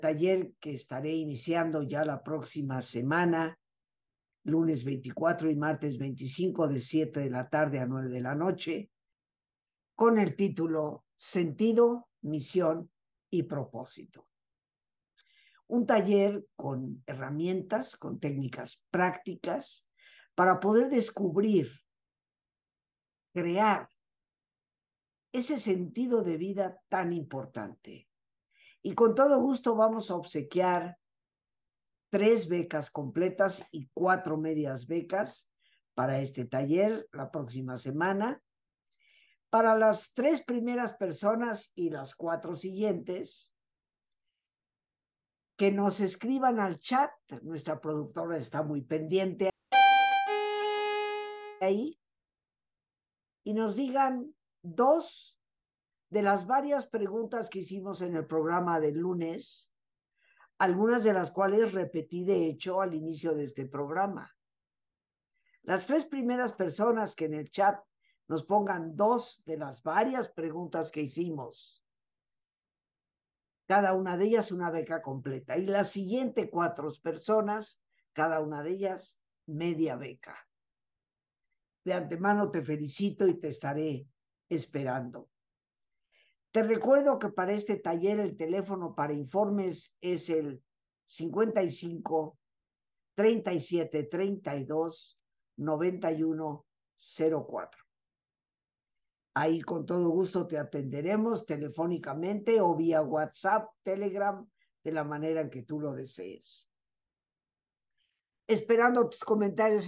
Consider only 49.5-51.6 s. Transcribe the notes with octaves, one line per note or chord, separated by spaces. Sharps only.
G5
G#4